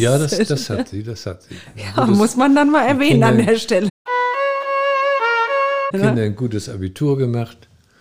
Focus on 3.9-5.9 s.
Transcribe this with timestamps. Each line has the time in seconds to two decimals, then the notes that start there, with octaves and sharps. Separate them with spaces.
4.08 B4
4.37 C#5
4.65 C#5
5.22 A#4
5.50 C#5